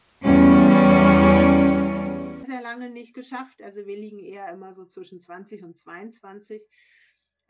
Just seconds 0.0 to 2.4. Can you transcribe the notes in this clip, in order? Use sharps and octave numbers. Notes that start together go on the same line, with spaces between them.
E2 G3 C#4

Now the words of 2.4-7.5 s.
sehr lange nicht geschafft. Also wir liegen eher immer so zwischen 20 und 22.